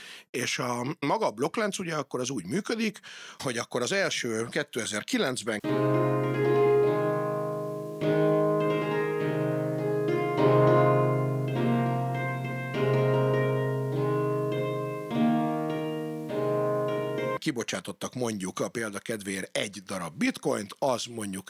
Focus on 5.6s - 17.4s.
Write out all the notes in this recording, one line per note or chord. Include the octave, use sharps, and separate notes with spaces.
C3 G#3 D#4
F4
A#4
G#4
F4
G#4
D#3 G#3
D#3 G#3
C5
A#4
G#4
A#4
C3 D#3 G#3
G#4
F4
C3 D#3 G#3 D#4
F4
C5
C3 F3 A#3 A#4
A#4
C5
C5
C3 G#3 A#4
A#4
A#4
A#4
D#3 G#3
C5
D#3 A#3
A#4
C3 D#3 G#3
A#4
C5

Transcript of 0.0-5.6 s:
És a maga a blokklánc ugye akkor az úgy működik, hogy akkor az első 2009-ben